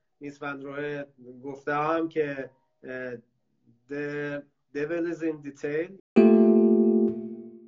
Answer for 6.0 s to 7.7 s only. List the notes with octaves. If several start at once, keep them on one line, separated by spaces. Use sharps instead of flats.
A3 A#3 F4 G4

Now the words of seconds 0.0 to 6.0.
نیس روی گفتم که the devil is in detail